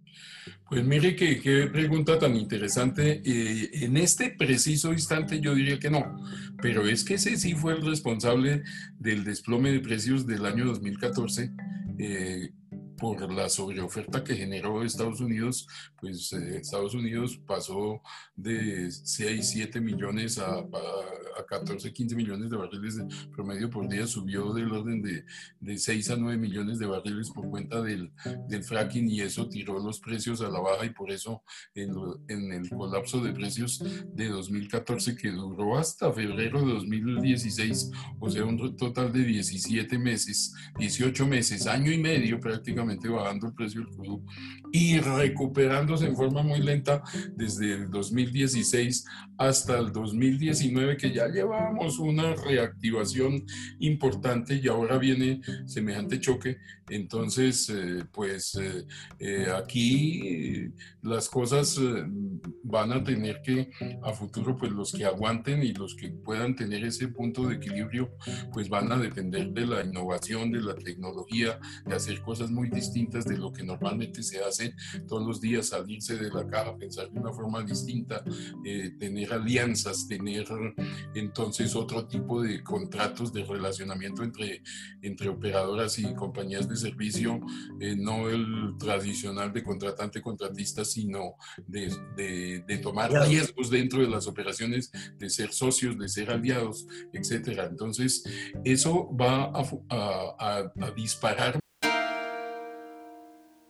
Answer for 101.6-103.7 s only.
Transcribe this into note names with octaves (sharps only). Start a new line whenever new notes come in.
A#3 D#4 E4 A#4 F5 G5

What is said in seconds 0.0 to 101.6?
Pues mire qué, qué pregunta tan interesante. Eh, en este preciso instante yo diría que no, pero es que ese sí fue el responsable del desplome de precios del año 2014. Eh, por la sobreoferta que generó Estados Unidos, pues eh, Estados Unidos pasó de 6, 7 millones a, a, 14, 15 millones de barriles de promedio por día, subió del orden de, de 6 a 9 millones de barriles por cuenta del, del, fracking y eso tiró los precios a la baja y por eso en, en el colapso de precios de 2014 que duró hasta febrero de 2016, o sea, un total de 17 meses, 18 meses, año y medio prácticamente bajando el precio del crudo y recuperándose en forma muy lenta desde el 2016 hasta el 2019, que ya llevábamos una reactivación importante y ahora viene semejante choque. Entonces, eh, pues eh, eh, aquí las cosas van a tener que, a futuro, pues los que aguanten y los que puedan tener ese punto de equilibrio, pues van a depender de la innovación, de la tecnología, de hacer cosas muy distintas de lo que normalmente se hace todos los días, salirse de la caja, pensar de una forma distinta, tener alianzas, tener entonces otro tipo de contratos de relacionamiento entre, entre operadoras y compañías de servicio, eh, no el tradicional de contratante-contratista, sino de, de, tomar riesgos dentro de las operaciones, de ser socios, de ser aliados, etcétera. Entonces, eso va a, a, a disparar